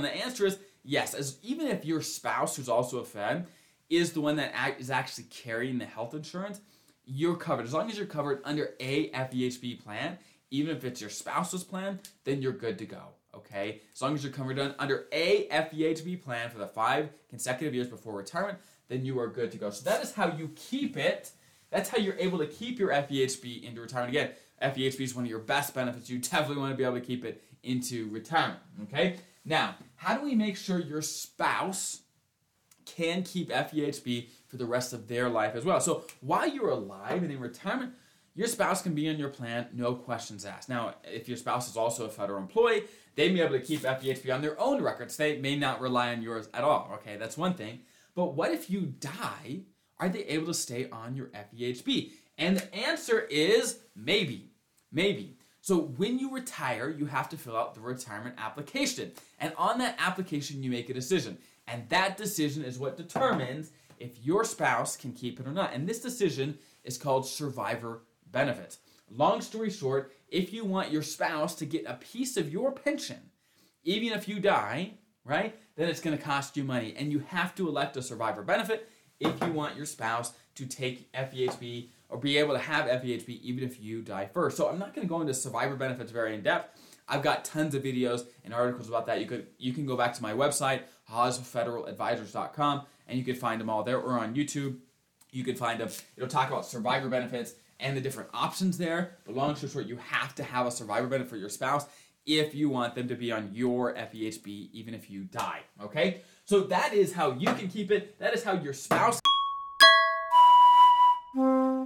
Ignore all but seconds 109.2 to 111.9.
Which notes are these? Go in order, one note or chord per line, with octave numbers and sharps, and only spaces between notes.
C#6
E5 C#6 G#6
B5
C4